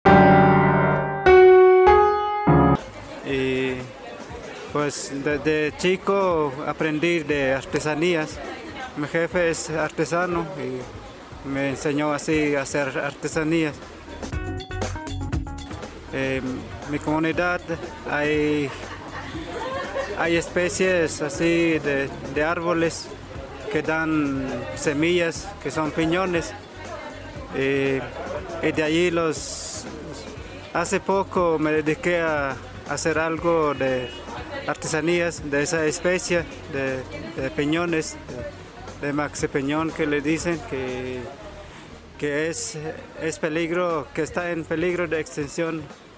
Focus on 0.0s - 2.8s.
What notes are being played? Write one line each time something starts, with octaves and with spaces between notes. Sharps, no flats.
F#1 F#2 D3 G3 G4
F#4
G#4
D2 C#3 F3